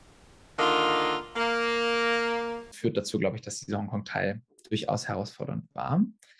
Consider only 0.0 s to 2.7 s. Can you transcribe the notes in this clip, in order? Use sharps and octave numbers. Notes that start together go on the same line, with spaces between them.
D3 D#3 A#3 F4
A#3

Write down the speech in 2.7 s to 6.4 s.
führt dazu, glaube ich, dass dieser Hongkong-Teil durchaus herausfordernd war.